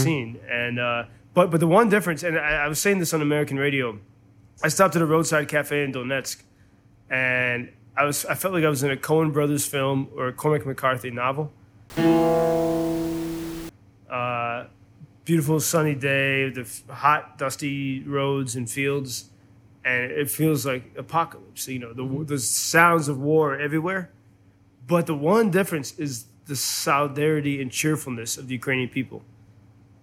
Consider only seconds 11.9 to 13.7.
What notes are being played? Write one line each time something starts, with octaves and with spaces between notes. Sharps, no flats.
E3 A#3 F4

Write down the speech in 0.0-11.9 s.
scene, and uh, but but the one difference, and I, I was saying this on American radio, I stopped at a roadside cafe in Donetsk, and I was I felt like I was in a Coen Brothers film or a Cormac McCarthy novel.